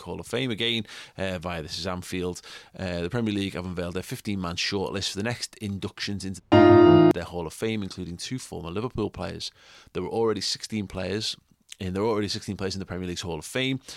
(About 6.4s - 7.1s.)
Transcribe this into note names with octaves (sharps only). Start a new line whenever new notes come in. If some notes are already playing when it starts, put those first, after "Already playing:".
A2 D#4 F4
A2
E3